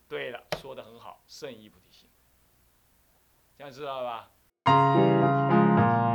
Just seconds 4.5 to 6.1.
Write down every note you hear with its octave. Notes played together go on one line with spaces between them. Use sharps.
C#3 A#5 C6
E3 G3
C#3
F3 G#3
A#2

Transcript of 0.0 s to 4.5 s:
对了，说的很好，圣意菩提心，这样知道了吧？